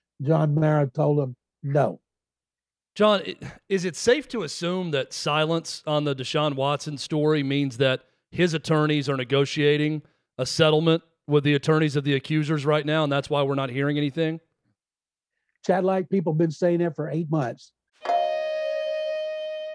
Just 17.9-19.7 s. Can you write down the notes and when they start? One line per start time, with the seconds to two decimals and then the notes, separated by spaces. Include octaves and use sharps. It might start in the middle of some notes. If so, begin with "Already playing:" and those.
18.05 F#3 C#5 D#5 F5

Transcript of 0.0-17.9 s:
John Mara told them no. John, is it safe to assume that silence on the Deshaun Watson story means that his attorneys are negotiating a settlement with the attorneys of the accusers right now, and that's why we're not hearing anything? Chad, like people have been saying that for eight months.